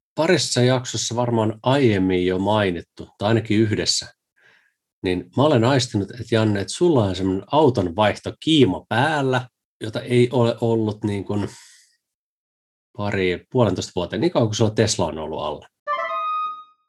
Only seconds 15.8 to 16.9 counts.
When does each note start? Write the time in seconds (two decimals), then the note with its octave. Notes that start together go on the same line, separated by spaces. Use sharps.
15.87 D5
15.93 C6
15.98 E5
16.03 C6
16.09 D#6